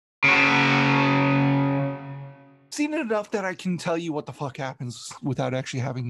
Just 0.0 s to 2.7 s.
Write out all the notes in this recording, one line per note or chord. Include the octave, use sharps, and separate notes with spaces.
C#3 F#4